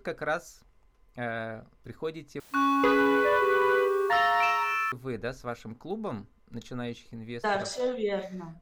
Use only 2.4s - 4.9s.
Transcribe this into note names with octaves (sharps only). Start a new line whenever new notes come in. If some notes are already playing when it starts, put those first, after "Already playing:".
C#4 C#6 F#6
G#4 B4
D5
G4
F5 A#5 E6 A6
D7 E7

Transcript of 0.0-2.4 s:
как раз э, приходите